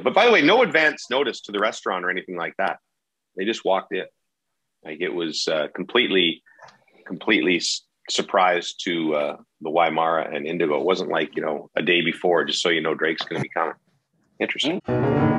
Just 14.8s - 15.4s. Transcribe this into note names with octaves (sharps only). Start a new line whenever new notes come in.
D#2 B2
C#3 A#3
D3
A2 D#3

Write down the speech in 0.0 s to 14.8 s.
But by the way, no advance notice to the restaurant or anything like that. They just walked in. Like it was uh, completely, completely s- surprised to uh, the Wymara and Indigo. It wasn't like you know a day before, just so you know Drake's going to be coming. Interesting.